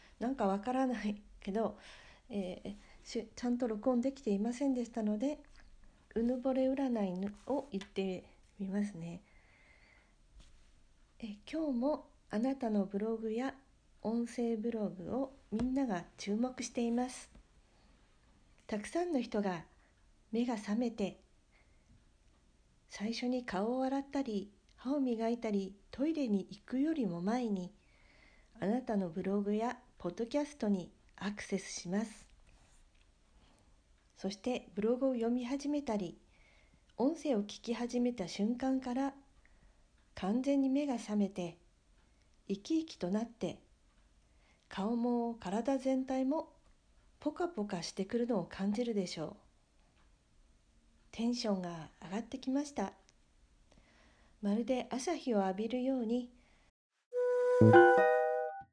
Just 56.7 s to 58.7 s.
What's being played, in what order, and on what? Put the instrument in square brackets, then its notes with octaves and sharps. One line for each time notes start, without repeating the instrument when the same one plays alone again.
[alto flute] B4
[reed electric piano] A2
[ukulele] F4 [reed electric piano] G5 F#6
[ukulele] D#5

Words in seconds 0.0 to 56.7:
なんかわからないけど、えー、ちゃんと録音できていませんでしたのでうぬぼれ占いを言ってみますね。え今日もあなたのブログや音声ブログをみんなが注目しています。たくさんの人が目が覚めて最初に顔を洗ったり歯を磨いたりトイレに行くよりも前にあなたのブログやポッドキャストにアクセスします。そしてブログを読み始めたり音声を聞き始めた瞬間から完全に目が覚めて生き生きとなって顔も体全体もポカポカしてくるのを感じるでしょう。テンションが上がってきました。まるで朝日を浴びるように